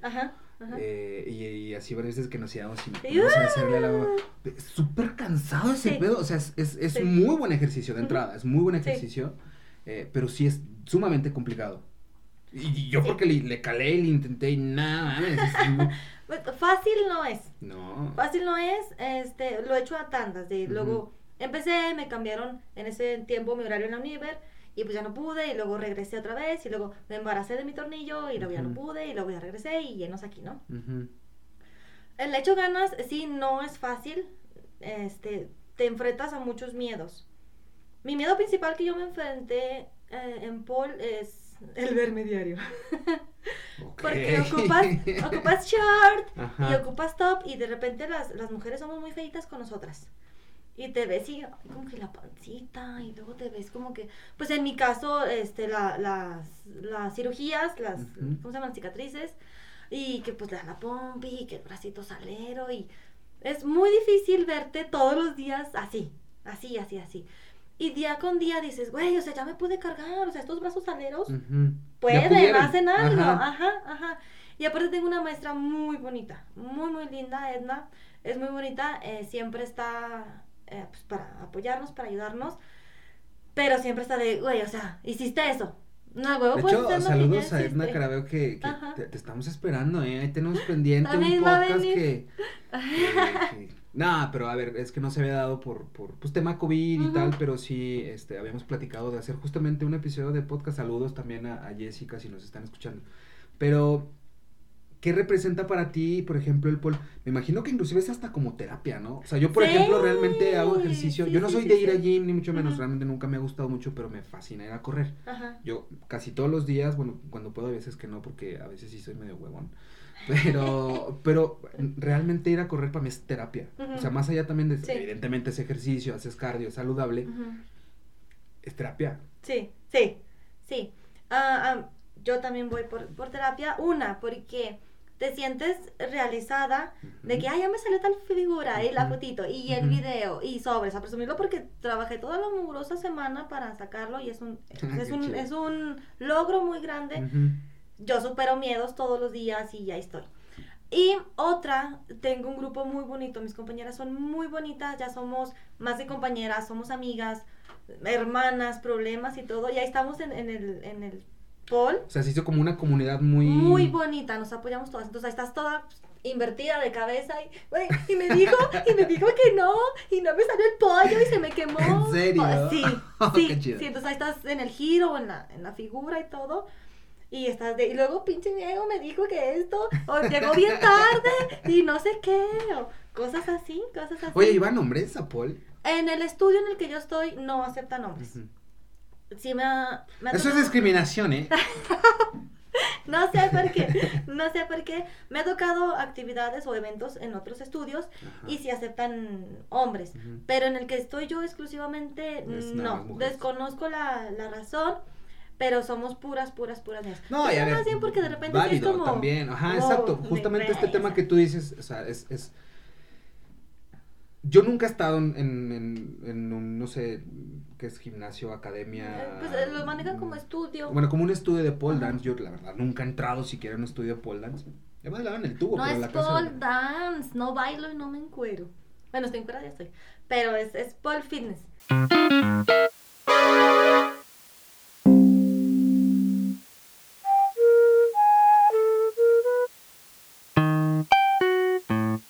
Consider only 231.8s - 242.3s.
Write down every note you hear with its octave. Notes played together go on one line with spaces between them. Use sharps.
C3
D#4 F4
C#4
G#2
A#4 E5
C#4 G#4 B4 D5 D#5
G3 C4
G5
A#4
G#5
A4
A#4
B4
D#3
G5
F#4
A2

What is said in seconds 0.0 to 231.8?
Ajá. Eh, y, así varias veces que nos íbamos y vamos a hacerle la Súper cansado ese pedo. O sea, es, es, muy buen ejercicio de entrada. Es muy buen ejercicio. Eh, pero sí es sumamente complicado. Y yo porque le, le, calé y le intenté y nada. Pues, fácil no es. No. Fácil no es. Este, lo he hecho a tandas. De, Luego empecé, me cambiaron en ese tiempo mi horario en la Univer y pues ya no pude y luego regresé otra vez y luego me embaracé de mi tornillo y luego ya no pude y luego ya regresé y llenos aquí, ¿no? El hecho ganas, sí, no es fácil, este, te enfrentas a muchos miedos. Mi miedo principal que yo me enfrenté eh, en Paul es el verme diario. Porque ocupas, ocupas short y ocupas top y de repente las, las mujeres somos muy feitas con nosotras y te ves y como que la pancita y luego te ves como que pues en mi caso este la, las, las cirugías las cómo se llaman cicatrices y que pues la, la pompi y que el bracito salero y es muy difícil verte todos los días así así así así. Y día con día dices güey o sea ya me pude cargar o sea estos brazos saleros pueden hacen algo. Ajá. ajá. Y aparte tengo una maestra muy bonita muy muy linda Edna. Es muy bonita eh, siempre está eh, pues para apoyarnos, para ayudarnos. Pero siempre está de, güey, o sea, hiciste eso. No, huevo, de hecho, saludos a Edna Carabeo que, que te, estamos esperando, ¿eh? Ahí tenemos pendiente un podcast que, No, pero a ver, es que no se había dado por, por pues, tema COVID y tal, pero sí, este, habíamos platicado de hacer justamente un episodio de podcast. Saludos también a, a Jessica si nos están escuchando. Pero ¿Qué representa para ti, por ejemplo, el pol? Me imagino que inclusive es hasta como terapia, ¿no? O sea, yo, por ejemplo, realmente hago ejercicio. yo no soy de ir a gym, ni mucho menos. Realmente nunca me ha gustado mucho, pero me fascina ir a correr. Ajá. Yo casi todos los días, bueno, cuando puedo, a veces que no, porque a veces sí soy medio huevón. Pero, pero realmente ir a correr para mí es terapia. O sea, más allá también de, evidentemente, ese ejercicio, haces cardio, saludable. Es terapia. Sí, sí, sí. Ah, yo también voy por, por terapia. Una, porque te sientes realizada de que, ay, ya me salió tal figura y la fotito y el video y sobres, a presumirlo porque trabajé toda la mugrosa semana para sacarlo y es un, es, un, es un logro muy grande. Yo supero miedos todos los días y ya estoy. Y otra, tengo un grupo muy bonito, mis compañeras son muy bonitas, ya somos más de compañeras, somos amigas, hermanas, problemas y todo, ya estamos en, en el, en el Paul. O sea, se hizo como una comunidad muy... Muy bonita, nos apoyamos todas. Entonces ahí estás toda invertida de cabeza y, y me dijo, y me dijo que no, y no me salió el pollo y se me quemó. ¿En serio? sí, sí, sí, entonces ahí estás en el giro, en la, en la figura y todo. Y estás de, y luego pinche Diego me dijo que esto, o llegó bien tarde, y no sé qué, o cosas así, cosas así. Oye, ¿iba nombres a Paul? En el estudio en el que yo estoy no acepta nombres sí me ha, Eso es discriminación, ¿eh? no sé por qué, no sé por qué. Me ha tocado actividades o eventos en otros estudios y sí aceptan hombres, pero en el que estoy yo exclusivamente, no, desconozco la, la razón pero somos puras, puras, puras No, ya más bien porque de repente es como también, ajá, exacto, justamente este tema que tú dices, o sea, es, es yo nunca he estado en, en, en, un, no sé, qué es gimnasio, academia. Eh, pues eh, lo manejan como estudio. Bueno, como un estudio de pole dance. Yo, la verdad, nunca he entrado siquiera en un estudio de pole dance. Ya me en el tubo, no es pole dance, no bailo y no me encuero. Bueno, estoy encuerada, ya estoy. Pero es, es pole fitness.